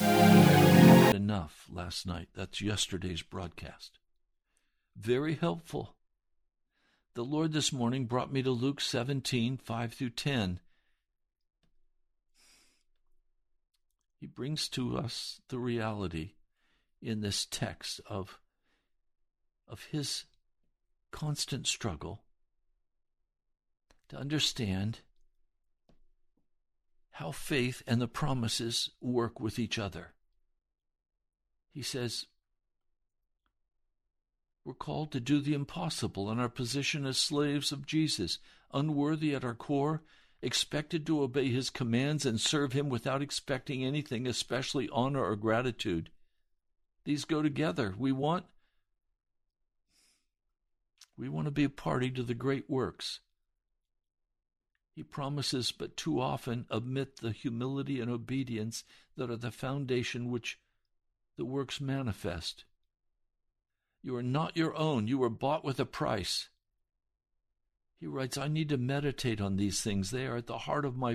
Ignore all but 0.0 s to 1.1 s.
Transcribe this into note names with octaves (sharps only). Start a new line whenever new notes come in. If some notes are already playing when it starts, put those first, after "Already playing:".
Already playing: G#2 F3 G#3 F5 G5
G2 D3 F3 F#5 G#5
C3 F3 A3 G#5 A#5